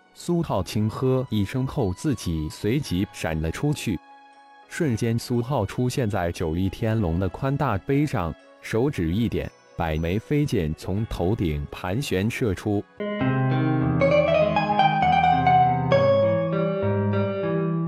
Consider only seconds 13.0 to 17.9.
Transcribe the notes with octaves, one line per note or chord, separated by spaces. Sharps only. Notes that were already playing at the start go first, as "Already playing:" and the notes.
Already playing: G#3
C3
D#3
E2
C#5
D#3 D5
E5
D#5
G#3
G#5
D#3
G5
E2 F#5
G5
F#5
C3
F#5
E2
G#2 C#5
E3
G3
G#2
G3
E3